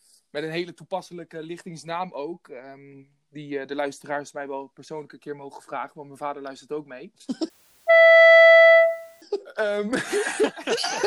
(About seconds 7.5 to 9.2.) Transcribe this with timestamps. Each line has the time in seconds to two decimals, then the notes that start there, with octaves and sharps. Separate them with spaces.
7.89 E5